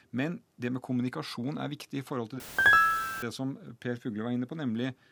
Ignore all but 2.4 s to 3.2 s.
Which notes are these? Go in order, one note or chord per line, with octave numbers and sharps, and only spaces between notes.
G6
G#6
E6